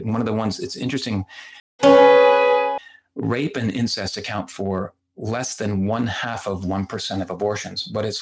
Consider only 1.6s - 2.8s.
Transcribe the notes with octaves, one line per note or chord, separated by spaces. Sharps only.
C#4 G#4 B4 G#5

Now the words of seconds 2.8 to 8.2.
rape and incest account for less than one half of 1% of abortions, but it's